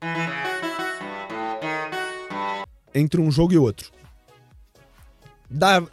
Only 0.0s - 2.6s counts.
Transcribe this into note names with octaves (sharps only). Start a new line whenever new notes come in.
E3
E3
C#3
F#4
E4
F#4
G2
A2
D#3
F#4
G2